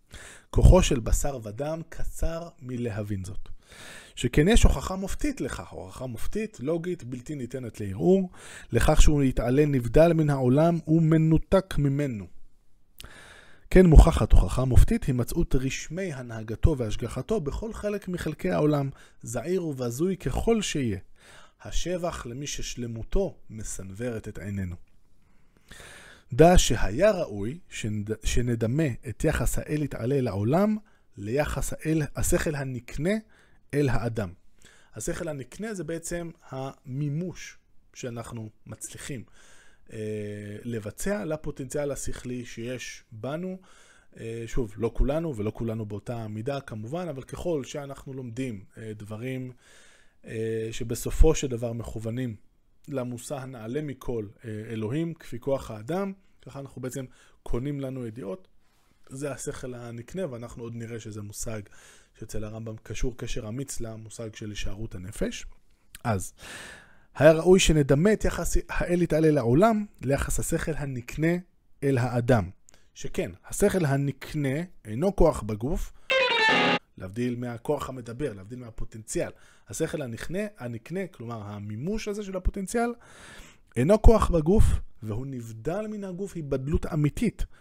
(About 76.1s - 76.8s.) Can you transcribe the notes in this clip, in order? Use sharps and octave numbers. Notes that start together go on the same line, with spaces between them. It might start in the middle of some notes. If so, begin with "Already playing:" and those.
C5
B4
A#4
A4
F2 C#3 F#3 B3 G#4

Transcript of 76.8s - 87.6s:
להבדיל מהכוח המדבר, להבדיל מהפוטנציאל. השכל הנקנה, הנקנה, כלומר המימוש הזה של הפוטנציאל, אינו כוח בגוף, והוא נבדל מן הגוף היבדלות אמיתית,